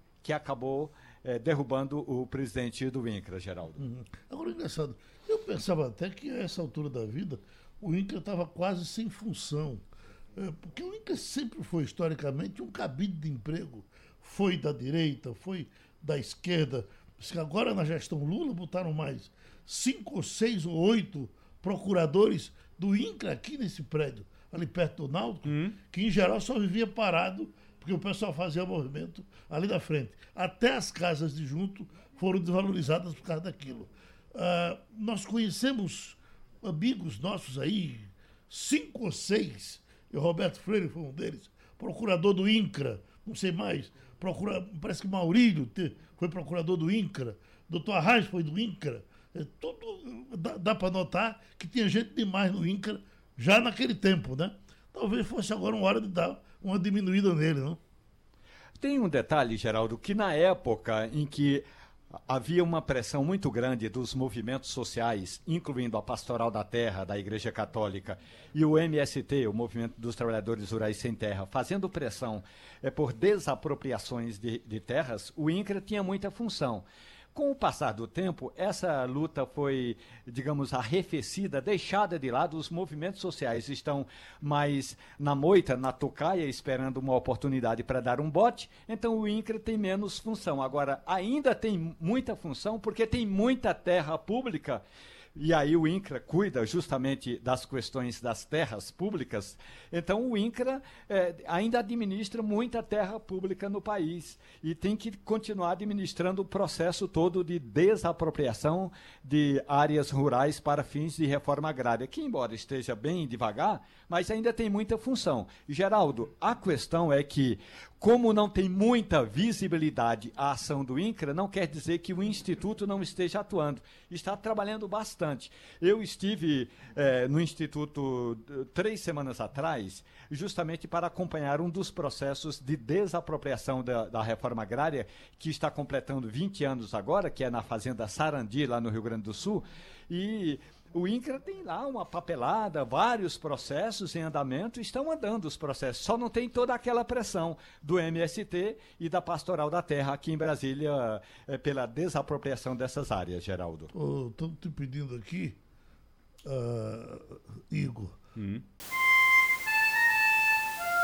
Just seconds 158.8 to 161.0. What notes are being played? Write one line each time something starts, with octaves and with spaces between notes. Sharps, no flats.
C6
A5
A5
A#5
A5
F5